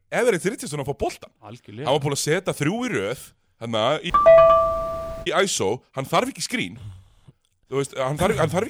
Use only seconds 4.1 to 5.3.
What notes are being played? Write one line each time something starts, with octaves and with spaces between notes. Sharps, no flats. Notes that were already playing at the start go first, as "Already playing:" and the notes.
D6
E5
D6
D6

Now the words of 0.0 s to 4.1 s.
Everett Richardson að fá algjörlega, Hann var búin að setja þrjú í röð að